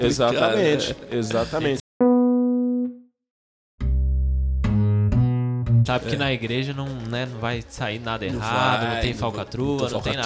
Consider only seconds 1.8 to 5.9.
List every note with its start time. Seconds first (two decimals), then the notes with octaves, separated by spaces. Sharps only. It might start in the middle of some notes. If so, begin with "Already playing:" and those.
2.01 B3
3.80 C2
4.64 G#2
5.12 B2
5.66 A#2